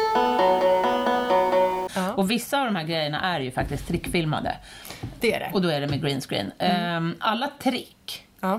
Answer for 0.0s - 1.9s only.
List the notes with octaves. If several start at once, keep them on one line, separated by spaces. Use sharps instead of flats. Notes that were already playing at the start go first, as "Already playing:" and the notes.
Already playing: A4
B3
F#3
F#3
B3
B3
F#3
F#3